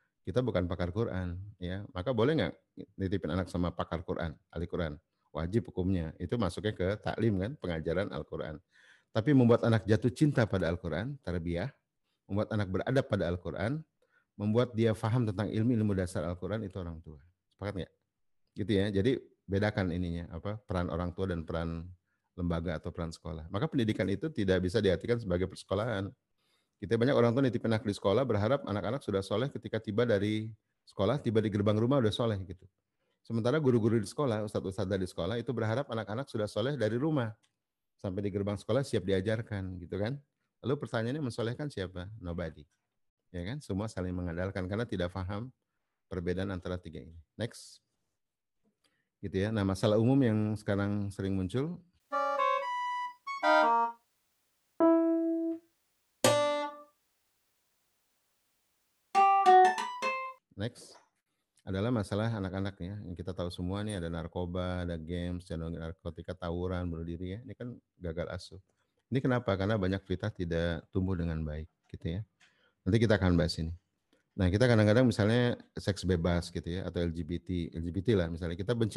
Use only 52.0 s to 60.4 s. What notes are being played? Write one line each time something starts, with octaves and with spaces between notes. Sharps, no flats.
C#4 D5
C5 C#5
B5
C#6
D#4 F5 G5 B5
A#3
E4
D4
G4
F#4
A5
B5
C5